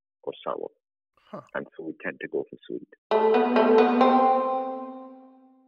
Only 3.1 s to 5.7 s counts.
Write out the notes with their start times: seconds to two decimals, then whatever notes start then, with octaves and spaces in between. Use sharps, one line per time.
3.11 A3
3.34 B3
3.56 A3
3.78 B3
4.01 C4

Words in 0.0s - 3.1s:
or sour. Huh. And so we tend to go for sweet.